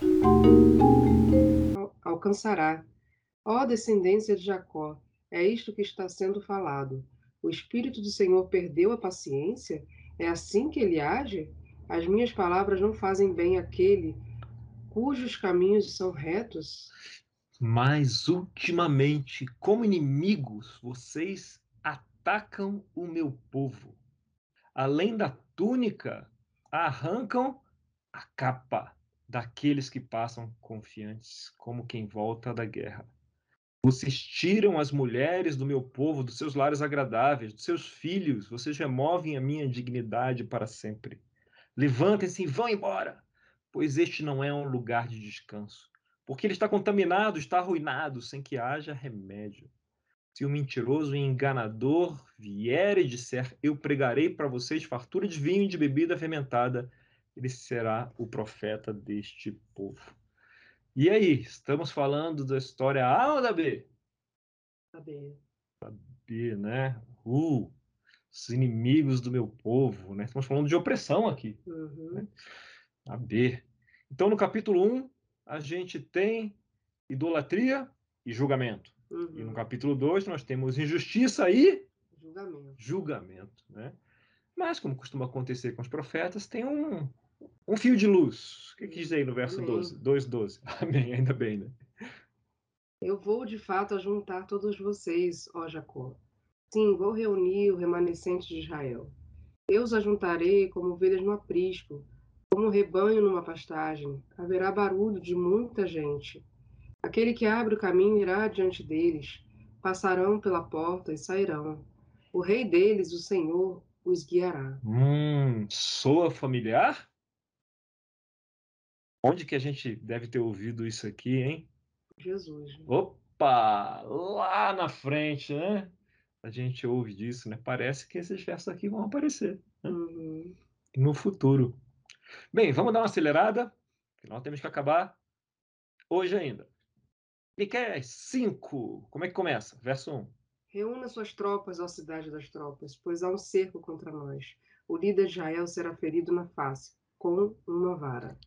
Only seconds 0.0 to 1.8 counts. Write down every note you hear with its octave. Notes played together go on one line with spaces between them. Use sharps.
D#4 F#4
D#2 B2 A3 G4 F#5 C6
A#3 D#4 F#4 G4 A#4
B2 C4 C#4 G#4 G5 G#5
E2 A3
D#4 C5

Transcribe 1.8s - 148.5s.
alcançará. Ó descendência de Jacó, é isto que está sendo falado. O Espírito do Senhor perdeu a paciência? É assim que ele age? As minhas palavras não fazem bem àquele cujos caminhos são retos. Mas ultimamente, como inimigos, vocês atacam o meu povo. Além da túnica, arrancam a capa daqueles que passam confiantes, como quem volta da guerra. Vocês tiram as mulheres do meu povo, dos seus lares agradáveis, dos seus filhos, vocês removem a minha dignidade para sempre. Levantem-se e vão embora, pois este não é um lugar de descanso. Porque ele está contaminado, está arruinado, sem que haja remédio. Se o mentiroso e enganador vier e disser: Eu pregarei para vocês fartura de vinho e de bebida fermentada, ele será o profeta deste povo. E aí, estamos falando da história A ou da B? Da B. Da B, né? Uh, os inimigos do meu povo, né? Estamos falando de opressão aqui. Uhum. Né? A B. Então, no capítulo 1, a gente tem idolatria e julgamento. Uhum. E no capítulo 2, nós temos injustiça e julgamento. julgamento né? Mas, como costuma acontecer com os profetas, tem um, um fio de luz. O que, que diz aí no verso Amém. 12? 2, 12. Amém, ainda bem, né? Eu vou, de fato, juntar todos vocês, ó Jacó, Sim, vou reunir o remanescente de Israel. Eu os ajuntarei como ovelhas no aprisco, como um rebanho numa pastagem. Haverá barulho de muita gente. Aquele que abre o caminho irá diante deles, passarão pela porta e sairão. O rei deles, o Senhor, os guiará. Hum, soa familiar? Onde que a gente deve ter ouvido isso aqui, hein? Jesus. Opa! Lá na frente, né? A gente ouve disso, né? Parece que esses versos aqui vão aparecer né? Uhum. no futuro. Bem, vamos dar uma acelerada. Afinal, temos que acabar hoje ainda. Miqueias 5. Como é que começa? Verso 1. Reúna suas tropas, ó cidade das tropas, pois há um cerco contra nós. O líder de Israel será ferido na face, com uma vara.